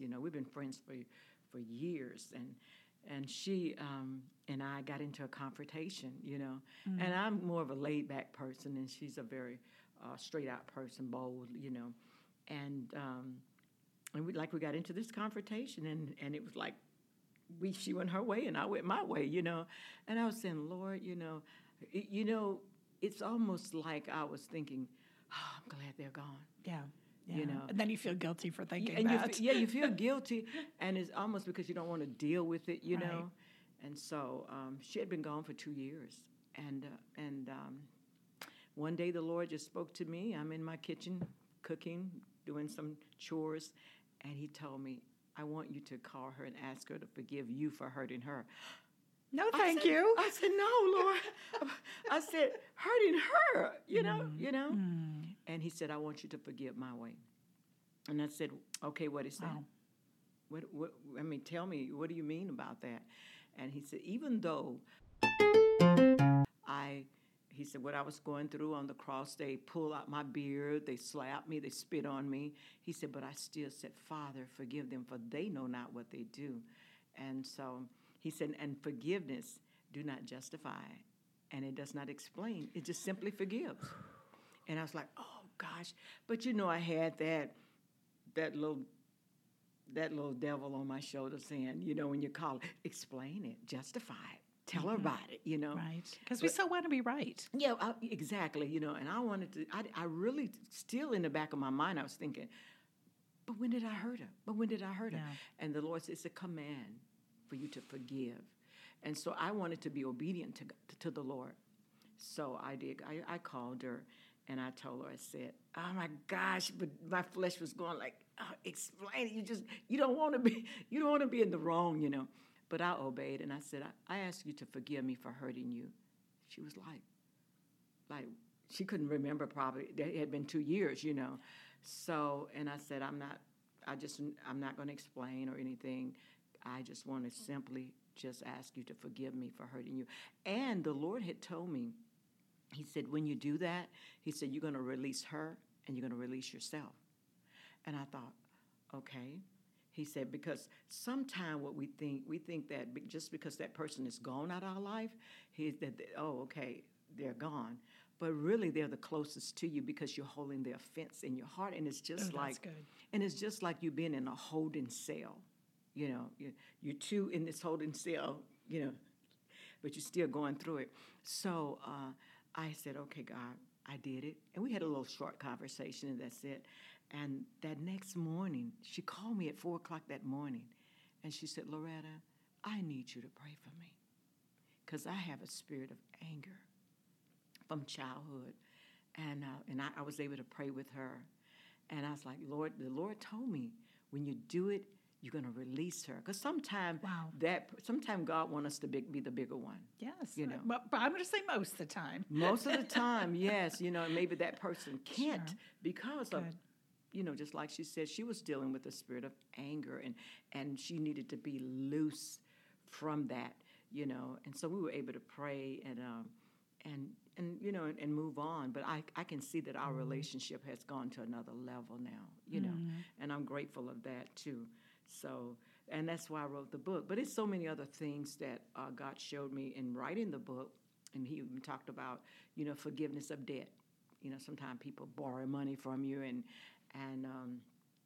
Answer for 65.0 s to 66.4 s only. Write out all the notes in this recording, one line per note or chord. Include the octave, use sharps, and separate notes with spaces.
A5
G#4
A4
F3
C4
C#3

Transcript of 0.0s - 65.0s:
You know, we've been friends for for years, and and she um, and I got into a confrontation. You know, and I'm more of a laid back person, and she's a very uh, straight out person, bold. You know, and. Um, and we like we got into this confrontation and and it was like we she went her way and I went my way, you know. And I was saying, Lord, you know, you know, it's almost like I was thinking, oh, I'm glad they're gone. Yeah. Yeah. You know. and then you feel guilty for thinking and you, that. fe- yeah, you feel guilty, and it's almost because you don't want to deal with it, you Right. know. And so um, she had been gone for two years, and uh, and um, one day the Lord just spoke to me. I'm in my kitchen cooking, doing some chores, and He told me, "I want you to call her and ask her to forgive you for hurting her." No, I thank said- you. I said, "No, Lord." I said, "Hurting her, you know, Mm. you know." And He said, "I want you to forgive my way." And I said, "Okay, what is that?" Wow. What, what, I mean, tell me, what do you mean about that? And he said, even though